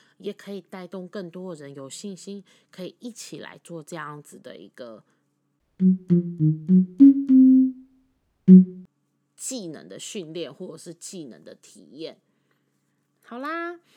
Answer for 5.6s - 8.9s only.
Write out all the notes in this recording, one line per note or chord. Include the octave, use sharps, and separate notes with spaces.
F#3
F3
D#3
F#3
C#4
C4
F#3